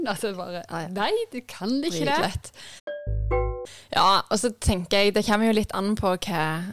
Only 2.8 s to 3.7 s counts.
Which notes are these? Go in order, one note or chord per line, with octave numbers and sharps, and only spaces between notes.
D5
G#1
F#4 B4 G5